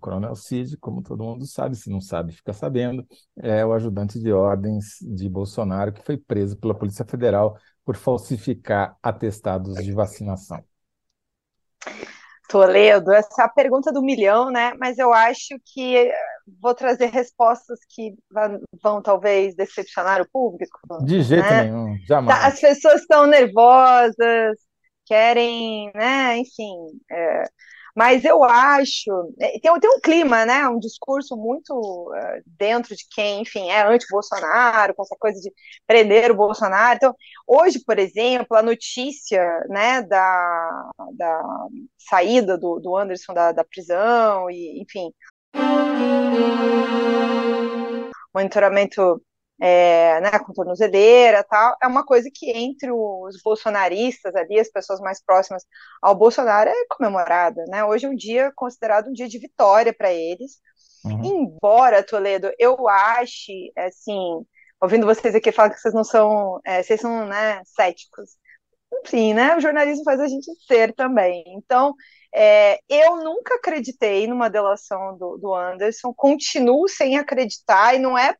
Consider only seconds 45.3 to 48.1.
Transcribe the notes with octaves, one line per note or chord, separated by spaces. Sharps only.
C4 D4
B3 C#4
A#3 C4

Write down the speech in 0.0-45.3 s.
Coronel Cid, como todo mundo sabe, se não sabe, fica sabendo, é o ajudante de ordens de Bolsonaro que foi preso pela Polícia Federal por falsificar atestados de vacinação? Toledo, essa é pergunta do milhão, né? Mas eu acho que eh, vou trazer respostas que vão, vão talvez decepcionar o público. De jeito né? nenhum, jamais. Tá, as pessoas estão nervosas, querem, né? Enfim, é, mas eu acho. É, tem, tem um clima, né? Um discurso muito uh, dentro de quem, enfim, é anti-Bolsonaro, com essa coisa de prender o Bolsonaro. Então, hoje, por exemplo, a notícia né, da, da saída do, do Anderson da, da prisão, e, enfim,